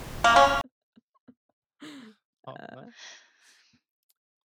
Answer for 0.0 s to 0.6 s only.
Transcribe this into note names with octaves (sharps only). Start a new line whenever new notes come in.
A#3
C#4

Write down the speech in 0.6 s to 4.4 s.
Ja, eh.